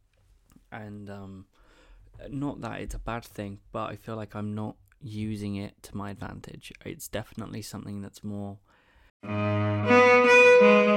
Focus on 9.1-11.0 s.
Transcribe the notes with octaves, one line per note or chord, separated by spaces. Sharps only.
G#2
B3
B4
G#3